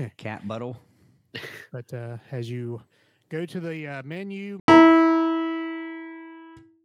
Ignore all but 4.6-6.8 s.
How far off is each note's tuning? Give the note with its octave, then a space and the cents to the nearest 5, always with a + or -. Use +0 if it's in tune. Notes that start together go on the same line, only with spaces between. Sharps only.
E4 -15 A#5 +10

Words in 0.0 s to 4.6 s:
cat buttle. But uh, as you go to the uh, menu,